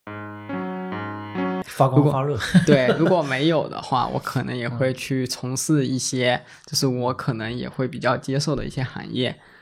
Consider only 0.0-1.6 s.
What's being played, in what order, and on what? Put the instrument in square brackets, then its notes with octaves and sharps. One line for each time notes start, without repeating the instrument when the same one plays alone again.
[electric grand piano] G#2
F#3 C#4
G#2
F#3 C#4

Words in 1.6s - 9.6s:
发光发热， 对，如果没有的话，我可能也会去从事一些，就是我可能也会比较接受的一些行业，